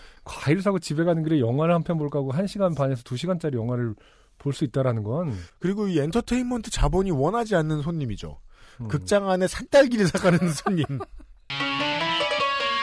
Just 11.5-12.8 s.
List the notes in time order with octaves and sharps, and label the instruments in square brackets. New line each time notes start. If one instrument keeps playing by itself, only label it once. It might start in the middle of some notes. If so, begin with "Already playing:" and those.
Already playing: [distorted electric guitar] C#3
[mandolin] C#4
[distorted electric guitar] D3 [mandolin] D4
[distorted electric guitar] E3
[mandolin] E4
[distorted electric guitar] F3
[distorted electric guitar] C#4 [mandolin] D5
[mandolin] D5
[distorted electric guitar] C#4 [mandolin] C#5
[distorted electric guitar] A#3 [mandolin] C#5